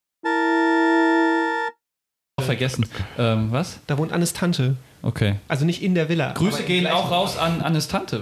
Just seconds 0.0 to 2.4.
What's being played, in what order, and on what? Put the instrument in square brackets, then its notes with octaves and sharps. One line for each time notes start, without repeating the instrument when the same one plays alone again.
[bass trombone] E4 [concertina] A#4 A5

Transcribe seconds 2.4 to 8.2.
auch vergessen. Ähm, was? Da wohnt Annes Tante. Okay. Also nicht in der Villa. Grüße gehen auch raus an Annes Tante.